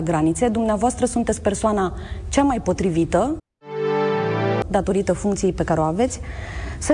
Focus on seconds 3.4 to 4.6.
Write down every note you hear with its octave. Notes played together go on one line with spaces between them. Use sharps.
D3 G3 A4
A2 E3 G3 G4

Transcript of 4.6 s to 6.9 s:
datorită funcției pe care o aveți, să